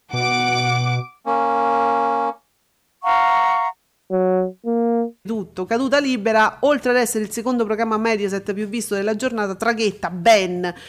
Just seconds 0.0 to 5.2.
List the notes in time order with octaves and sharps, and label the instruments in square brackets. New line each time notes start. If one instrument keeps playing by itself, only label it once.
[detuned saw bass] B2 [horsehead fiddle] F#5 [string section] D6
[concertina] A#3 C#4
[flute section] F5 F#5 A#5 C#6
[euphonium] F#3
A#3